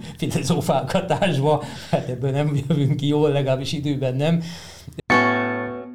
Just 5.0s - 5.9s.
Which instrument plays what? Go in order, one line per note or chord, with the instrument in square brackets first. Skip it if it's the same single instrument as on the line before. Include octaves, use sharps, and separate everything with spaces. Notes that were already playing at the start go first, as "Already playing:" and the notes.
[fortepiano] A2 [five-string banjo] A3 C#4 F#4 [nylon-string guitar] B3 [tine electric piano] A6 C#7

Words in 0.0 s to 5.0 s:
filozófálgatásba, hát ebből nem jövünk ki jól, legalábbis időben nem.